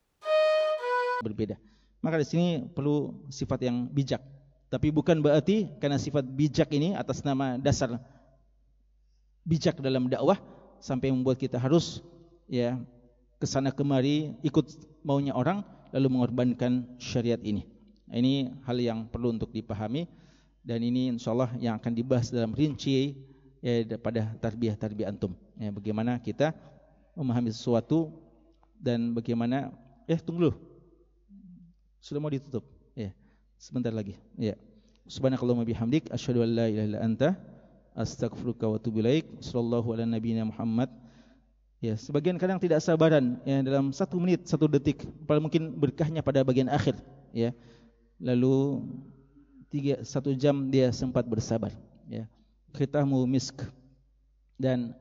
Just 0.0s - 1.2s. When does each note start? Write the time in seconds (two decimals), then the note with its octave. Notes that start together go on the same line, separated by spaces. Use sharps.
0.24 D#5
0.79 B4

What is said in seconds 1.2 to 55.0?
berbeda maka di sini perlu sifat yang bijak. Tapi bukan berarti karena sifat bijak ini atas nama dasar bijak dalam dakwah sampai membuat kita harus ya kesana kemari ikut maunya orang lalu mengorbankan syariat ini. Ini hal yang perlu untuk dipahami dan ini insyaallah yang akan dibahas dalam rinci ya pada tarbiyah-tarbiyah antum. Ya bagaimana kita memahami sesuatu dan bagaimana eh tunggu dulu. Sudah mau ditutup. Ya. Sebentar lagi. Ya. Subhanakallahumma bihamdik asyhadu an la ilaha illa anta astaghfiruka wa atubu ilaik. Sallallahu ala nabiyyina Muhammad. Ya, sebagian kadang tidak sabaran ya dalam satu menit, satu detik, paling mungkin berkahnya pada bagian akhir, ya. Lalu tiga satu jam dia sempat bersabar, ya. Khitamu misk dan